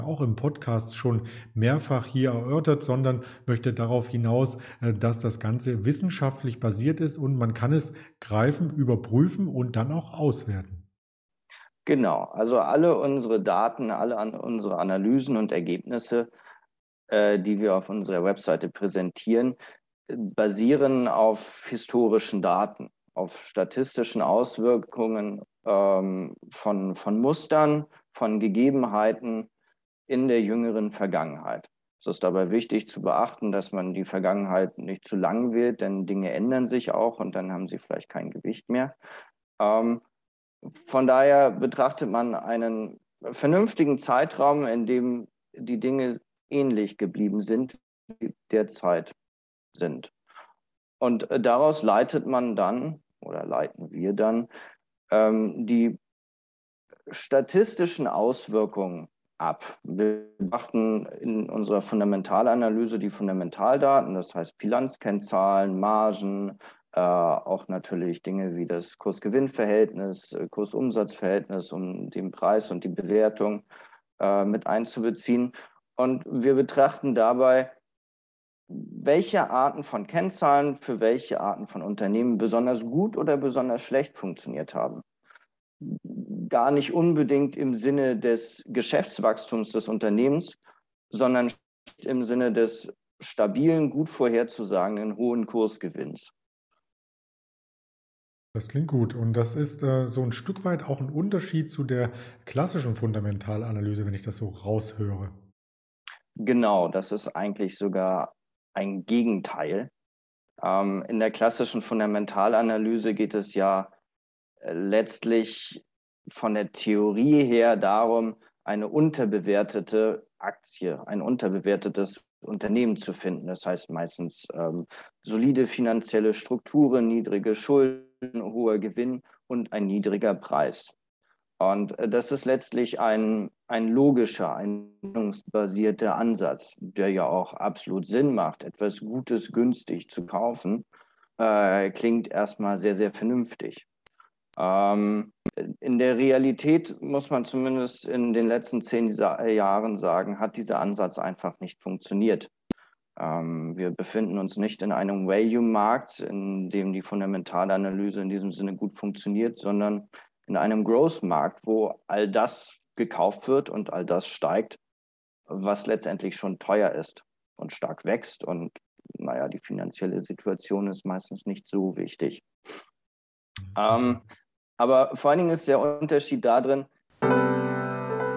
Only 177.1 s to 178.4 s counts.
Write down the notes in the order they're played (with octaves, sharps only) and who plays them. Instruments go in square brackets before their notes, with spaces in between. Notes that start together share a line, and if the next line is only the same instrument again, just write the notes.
[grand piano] C3 G3 B3 A4
B4
A4
A4
B4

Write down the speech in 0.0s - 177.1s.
auch im Podcast schon mehrfach hier erörtert, sondern möchte darauf hinaus, äh, dass das Ganze wissenschaftlich basiert ist und man kann es greifen, überprüfen, prüfen und dann auch auswerten. Genau, also alle unsere Daten, alle an unsere Analysen und Ergebnisse, äh, die wir auf unserer Webseite präsentieren, basieren auf historischen Daten, auf statistischen Auswirkungen ähm, von, von Mustern, von Gegebenheiten in der jüngeren Vergangenheit. Es ist dabei wichtig zu beachten, dass man die Vergangenheit nicht zu lang wird, denn Dinge ändern sich auch und dann haben sie vielleicht kein Gewicht mehr. Ähm, von daher betrachtet man einen vernünftigen Zeitraum, in dem die Dinge ähnlich geblieben sind, wie derzeit sind. Und daraus leitet man dann oder leiten wir dann ähm, die statistischen Auswirkungen ab. Wir betrachten in unserer Fundamentalanalyse die Fundamentaldaten, das heißt Bilanzkennzahlen, Margen, äh, auch natürlich Dinge wie das Kurs-Gewinn-Verhältnis, äh, Kurs-Umsatz-Verhältnis, um den Preis und die Bewertung äh, mit einzubeziehen. Und wir betrachten dabei, welche Arten von Kennzahlen für welche Arten von Unternehmen besonders gut oder besonders schlecht funktioniert haben gar nicht unbedingt im Sinne des Geschäftswachstums des Unternehmens, sondern im Sinne des stabilen, gut vorherzusagenden hohen Kursgewinns. Das klingt gut. Und das ist äh, so ein Stück weit auch ein Unterschied zu der klassischen Fundamentalanalyse, wenn ich das so raushöre. Genau, das ist eigentlich sogar ein Gegenteil. Ähm, in der klassischen Fundamentalanalyse geht es ja äh, letztlich von der Theorie her darum, eine unterbewertete Aktie, ein unterbewertetes Unternehmen zu finden. Das heißt meistens ähm, solide finanzielle Strukturen, niedrige Schulden, hoher Gewinn und ein niedriger Preis. Und äh, das ist letztlich ein, ein logischer, ein basierter Ansatz, der ja auch absolut Sinn macht, etwas Gutes günstig zu kaufen, äh, klingt erstmal sehr, sehr vernünftig. Ähm, in der Realität muss man zumindest in den letzten zehn Jahren sagen, hat dieser Ansatz einfach nicht funktioniert. Ähm, wir befinden uns nicht in einem Value-Markt, in dem die Fundamentalanalyse in diesem Sinne gut funktioniert, sondern in einem Growth-Markt, wo all das gekauft wird und all das steigt, was letztendlich schon teuer ist und stark wächst. Und naja, die finanzielle Situation ist meistens nicht so wichtig. Ähm, aber vor allen Dingen ist der Unterschied darin,